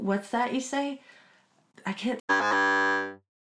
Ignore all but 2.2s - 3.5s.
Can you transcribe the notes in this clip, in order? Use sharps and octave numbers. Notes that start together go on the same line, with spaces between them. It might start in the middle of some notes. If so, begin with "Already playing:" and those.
G2
G#2
G2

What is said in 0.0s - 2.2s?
what's that you say? I can't